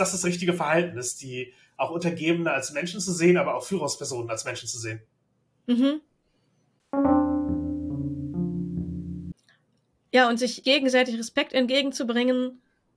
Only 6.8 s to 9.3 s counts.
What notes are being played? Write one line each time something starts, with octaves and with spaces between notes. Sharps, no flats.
C#4
E2 C4 D4
E2
C#3
F3
E2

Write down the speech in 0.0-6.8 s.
das das richtige Verhalten ist, die auch Untergebene als Menschen zu sehen, aber auch Führungspersonen als Menschen zu sehen. Mhm.